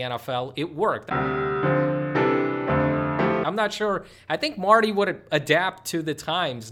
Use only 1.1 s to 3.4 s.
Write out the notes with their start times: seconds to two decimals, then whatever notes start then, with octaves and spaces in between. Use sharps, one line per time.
1.11 D2 C3 G3
1.63 D3 F3 C4
2.15 C3 E3 G3 D4 A4
2.67 F2 D3 A3 C4
3.19 F3 A3 E4 G4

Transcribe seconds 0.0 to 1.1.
NFL, it worked.